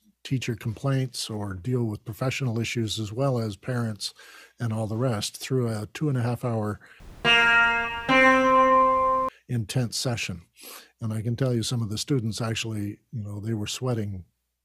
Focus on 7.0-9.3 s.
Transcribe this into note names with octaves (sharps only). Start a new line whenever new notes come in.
A#3
C4